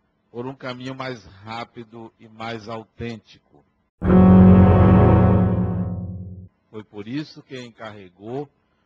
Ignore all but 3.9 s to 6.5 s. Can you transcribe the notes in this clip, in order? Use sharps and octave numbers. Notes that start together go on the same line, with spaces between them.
F#1 E2 A2 F3 F#3